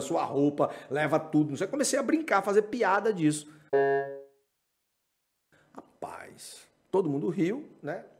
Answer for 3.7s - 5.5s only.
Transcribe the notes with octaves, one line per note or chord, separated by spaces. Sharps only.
C#3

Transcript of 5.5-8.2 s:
Rapaz, todo mundo riu, né?